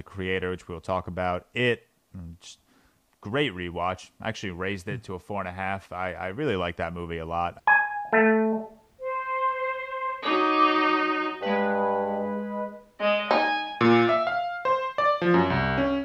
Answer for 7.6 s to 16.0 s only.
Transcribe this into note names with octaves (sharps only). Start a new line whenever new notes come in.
G#5
A3
C5
F#3 D#4 D6
G2 G#3 B4
G#3 D#5
D#4 G#5
A#2
E5
F5
C5
D5
F3
F#2
C2
C#4